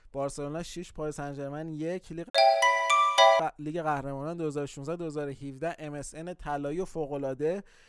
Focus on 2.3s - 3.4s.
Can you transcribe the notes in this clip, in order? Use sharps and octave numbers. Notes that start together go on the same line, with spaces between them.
C#5 E5 G5
B5 B6
D6 D7
C#5 E5 G5 B5 B6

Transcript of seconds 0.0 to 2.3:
بارسلونا 6 پاریس سن ژرمن 1